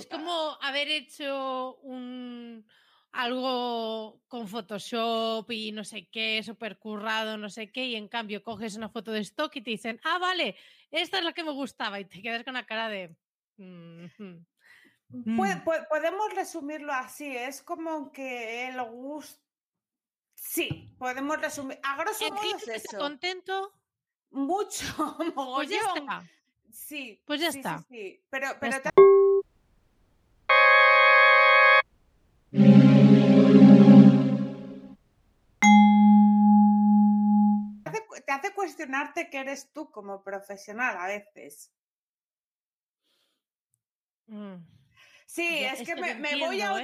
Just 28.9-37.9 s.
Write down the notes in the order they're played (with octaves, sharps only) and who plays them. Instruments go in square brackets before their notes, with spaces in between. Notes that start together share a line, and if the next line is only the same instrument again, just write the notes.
[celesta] G4
[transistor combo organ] C5 C#5 D#5 G#5 C#6
[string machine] C#3 G3 G#3 C4 C#4
[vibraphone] G#3 G#5